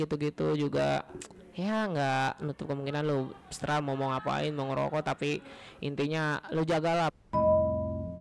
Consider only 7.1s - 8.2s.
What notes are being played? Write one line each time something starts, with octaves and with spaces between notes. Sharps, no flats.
C2 F2 A2 D#5 B5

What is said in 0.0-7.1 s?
gitu-gitu juga. Ya nggak nutup kemungkinan lu setelah mau mau ngapain mau ngerokok. Tapi intinya lu jagalah